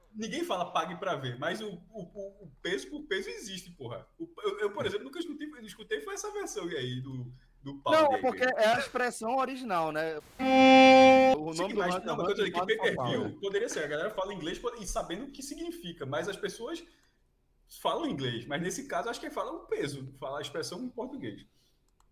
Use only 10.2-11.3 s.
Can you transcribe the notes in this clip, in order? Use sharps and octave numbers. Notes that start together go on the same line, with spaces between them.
C4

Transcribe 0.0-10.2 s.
Ninguém fala pague pra ver, mas o, o, o- peso por peso existe, porra. O- eu, eu, por exemplo, nunca escutei, escutei foi essa versão aí do, do pau Não, é dele. porque é a expressão original, né?